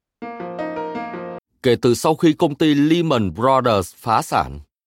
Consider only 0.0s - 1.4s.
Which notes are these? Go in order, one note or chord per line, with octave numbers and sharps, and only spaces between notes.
A#3
F3
D#4
A#4
A#3
F3